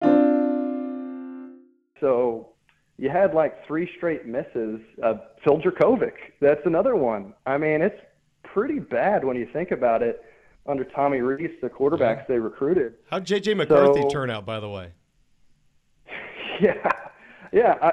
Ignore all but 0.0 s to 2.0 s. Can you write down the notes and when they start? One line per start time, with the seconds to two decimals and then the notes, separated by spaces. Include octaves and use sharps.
0.01 C4 D4 F4